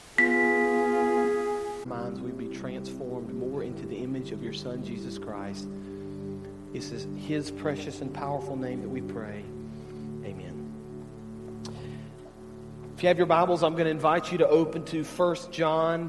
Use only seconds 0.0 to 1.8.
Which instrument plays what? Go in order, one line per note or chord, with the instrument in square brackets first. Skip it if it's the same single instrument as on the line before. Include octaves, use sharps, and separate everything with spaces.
[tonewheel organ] B3 [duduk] F4 [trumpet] G#4 [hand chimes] B6